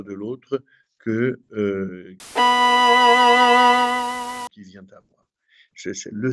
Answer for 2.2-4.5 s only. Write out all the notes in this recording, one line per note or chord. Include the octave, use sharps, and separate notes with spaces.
B3 B5